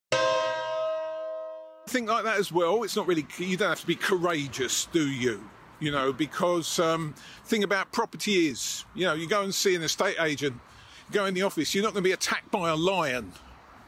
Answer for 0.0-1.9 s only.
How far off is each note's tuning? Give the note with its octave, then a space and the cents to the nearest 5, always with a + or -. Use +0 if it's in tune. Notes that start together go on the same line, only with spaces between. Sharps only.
D#4 +35 C5 +0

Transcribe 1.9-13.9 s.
think like that as well. It's not really, you don't have to be courageous, do you? You know, because um, thing about property is, you know, you go and see an estate agent, go in the office, you're not going to be attacked by a lion.